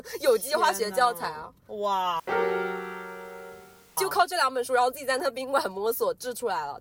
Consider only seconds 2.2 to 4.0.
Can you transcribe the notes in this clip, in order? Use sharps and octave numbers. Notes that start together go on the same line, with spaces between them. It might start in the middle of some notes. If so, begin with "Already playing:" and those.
F#3 G4 A4 A#4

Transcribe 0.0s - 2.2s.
有机化学教材啊，哇！